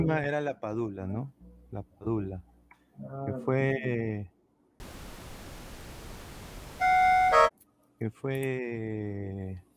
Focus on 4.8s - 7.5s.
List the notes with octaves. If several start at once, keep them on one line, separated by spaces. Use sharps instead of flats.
F5 F#5
A#4 C#5 D#5 E5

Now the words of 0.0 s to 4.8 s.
tema era la Padula, ¿no? La Padula. Que Claro, fue.